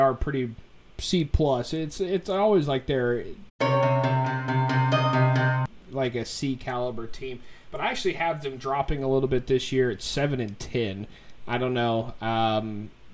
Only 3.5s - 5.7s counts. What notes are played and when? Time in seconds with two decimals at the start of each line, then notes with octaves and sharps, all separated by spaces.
3.60 C3 C#5
3.83 C3
4.04 C3
4.26 C3
4.48 C3
4.69 C3
4.92 C3 D#5
5.13 C3
5.36 C3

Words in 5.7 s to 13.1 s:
like a C caliber team, but I actually have them dropping a little bit this year. It's seven and ten. I don't know. Um,